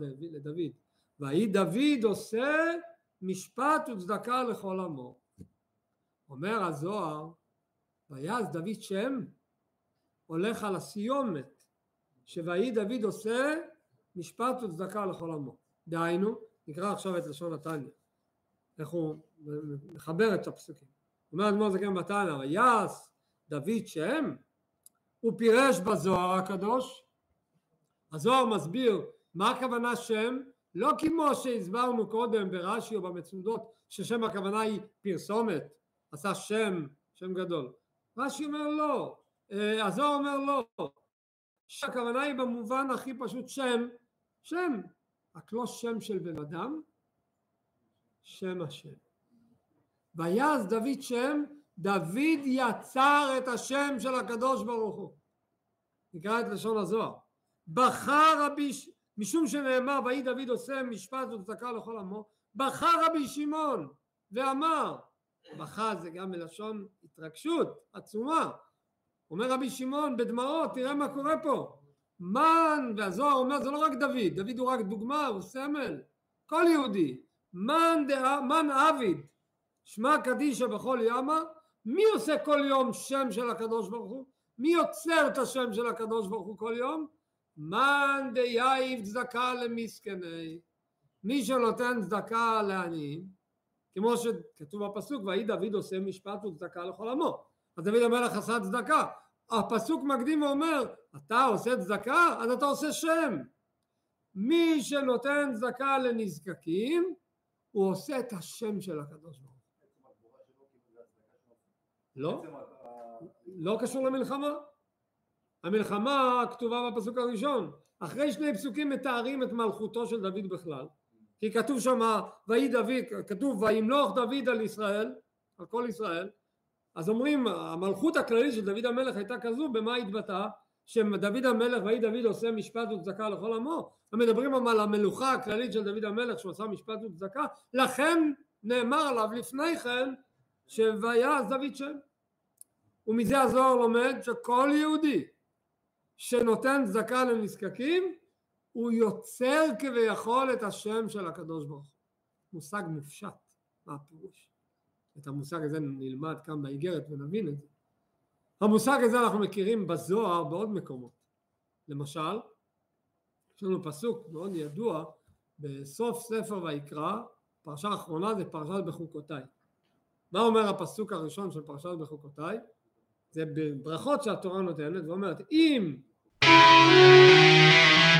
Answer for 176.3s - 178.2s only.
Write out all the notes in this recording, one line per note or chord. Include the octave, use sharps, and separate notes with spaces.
C#3 E4
F#4
D#3
E3
D#3
E3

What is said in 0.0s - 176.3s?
לדוד. ויהי דוד עושה משפט וצדקה לכל עמו. אומר הזוהר, ויעש דוד שם, הולך על הסיומת, שויהי דוד עושה משפט וצדקה לכל עמו. דהיינו, נקרא עכשיו את לשון התניא, איך הוא מחבר את הפסוקים. אומר אדמו"ר זקן בתניא, ויעש דוד שם, הוא פירש בזוהר הקדוש, הזוהר מסביר מה הכוונה שם, לא כמו שהסברנו קודם ברש"י או במצודות, ששם הכוונה היא פרסומת, עשה שם, שם גדול. רש"י אומר לא, אה, הזוהר אומר לא, שהכוונה היא במובן הכי פשוט שם, שם, רק לא שם של בן אדם, שם השם. ויעש דוד שם, דוד יצר את השם של הקדוש ברוך הוא. נקרא את לשון הזוהר. בחר רבי, משום שנאמר ויהי דוד עושה משפט וצדקה לכל עמו, בחר רבי שמעון ואמר, בכה זה גם מלשון התרגשות עצומה, אומר רבי שמעון בדמעות תראה מה קורה פה. מן והזוהר אומר זה לא רק דוד דוד הוא רק דוגמה הוא סמל. כל יהודי מאן, ד, מאן עביד שמא קדישא בכל יומא. מי עושה כל יום שם של הקדוש ברוך הוא? מי יוצר את השם של הקדוש ברוך הוא כל יום? מאן דיהיב צדקה למסכני. מי שנותן צדקה לעניים כמו שכתוב בפסוק ויהי דוד עושה משפט וצדקה לכל עמו. אז דוד המלך עשה צדקה. הפסוק מקדים ואומר אתה עושה צדקה? אז אתה עושה שם. מי שנותן צדקה לנזקקים הוא עושה את השם של הקדוש ברוך לא, לא קשור למלחמה. המלחמה כתובה בפסוק הראשון. אחרי שני פסוקים מתארים את מלכותו של דוד בכלל כי כתוב שם ויהי דוד, כתוב וימלוך דוד על ישראל, על כל ישראל. אז אומרים המלכות הכללית של דוד המלך הייתה כזו במה התבטאה? שדוד המלך ויהי דוד עושה משפט וצדקה לכל עמו ומדברים על המלוכה הכללית של דוד המלך שהוא משפט וצדקה. לכן נאמר עליו לפני כן שויעש דוד שם ומזה הזוהר לומד שכל יהודי שנותן צדקה לנזקקים הוא יוצר כביכול את השם של הקדוש ברוך הוא מושג מופשט מה הפירוש את המושג הזה נלמד כאן באיגרת ונבין את זה. המושג הזה אנחנו מכירים בזוהר בעוד מקומות. למשל, יש לנו פסוק מאוד ידוע בסוף ספר ויקרא, פרשה אחרונה זה פרשת בחוקותיי. מה אומר הפסוק הראשון של פרשת בחוקותיי? זה ברכות שהתורה נותנת ואומרת אם